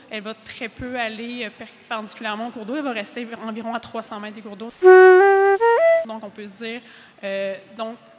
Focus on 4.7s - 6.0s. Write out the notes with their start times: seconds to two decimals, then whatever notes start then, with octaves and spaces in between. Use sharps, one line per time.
4.83 F#4
5.20 G4
5.59 A#4
5.78 E5